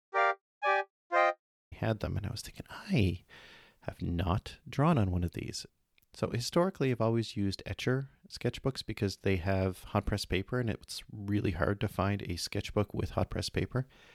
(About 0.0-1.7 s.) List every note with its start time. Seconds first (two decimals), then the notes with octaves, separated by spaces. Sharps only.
0.14 G4 A#4 D5 F5
0.63 G4 D5 G#5
1.12 F4 C5 D#5 G5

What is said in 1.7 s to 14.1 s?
had them, and I was thinking, I have not drawn on one of these. So historically, I've always used Etchr sketchbooks because they have hot press paper, and it's really hard to find a sketchbook with hot press paper.